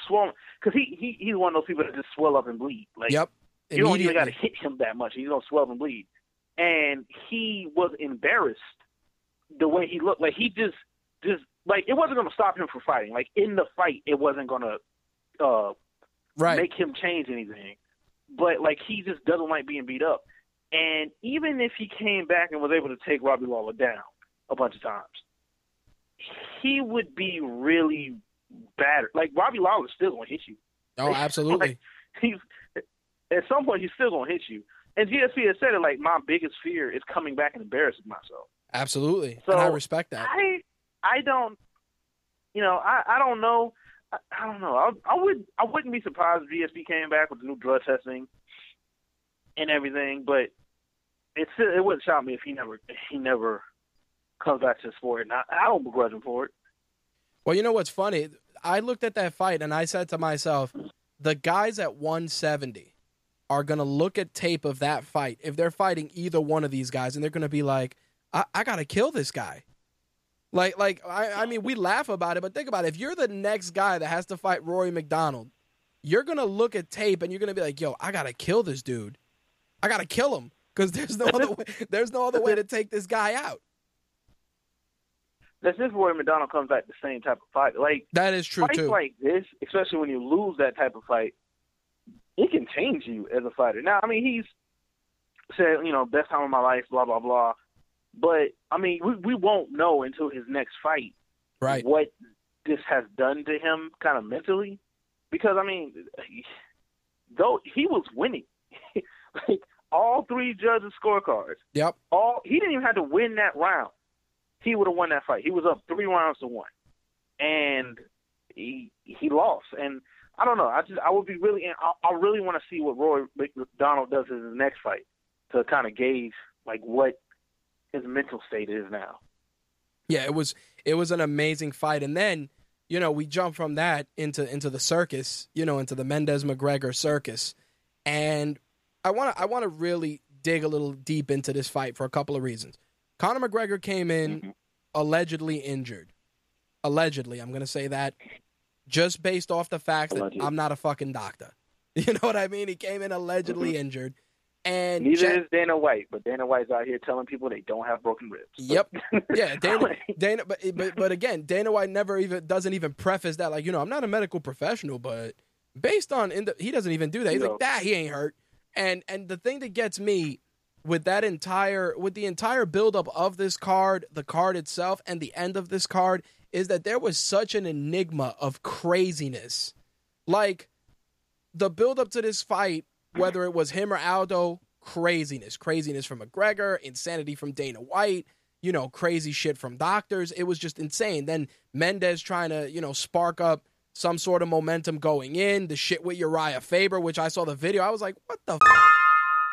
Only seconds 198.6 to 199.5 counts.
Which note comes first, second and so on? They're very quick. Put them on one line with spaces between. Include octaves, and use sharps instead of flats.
D#6 A6 C6 F6